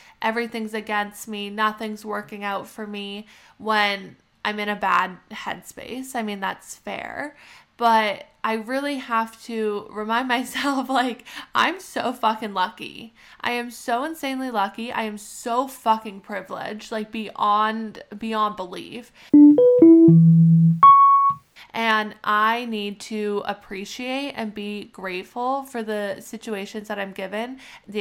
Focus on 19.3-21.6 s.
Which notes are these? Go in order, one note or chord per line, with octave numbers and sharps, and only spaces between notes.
D4
B4
E4
E3
C#6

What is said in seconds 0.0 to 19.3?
everything's against me, nothing's working out for me when I'm in a bad headspace. I mean, that's fair. But I really have to remind myself like I'm so fucking lucky. I am so insanely lucky. I am so fucking privileged, like beyond beyond belief.